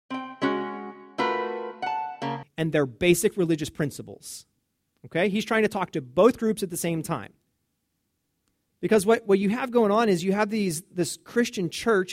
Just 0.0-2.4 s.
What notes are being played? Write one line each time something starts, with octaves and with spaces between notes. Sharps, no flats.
C4 G5
G#3 C#4 F#4
A3 F4 F#4 A#4 B4
F#5 A5
C#3 A#3